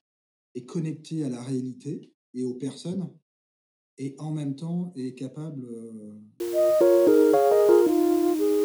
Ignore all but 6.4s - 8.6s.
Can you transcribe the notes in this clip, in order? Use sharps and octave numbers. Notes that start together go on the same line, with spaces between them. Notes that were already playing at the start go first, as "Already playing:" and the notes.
Already playing: F4 A#4
D#5
F4 A#4 C#5
D#4 G#4 A#4
G#4 C#5 F5
A#4 D#5
F4 A#4
D#4 F4
G#4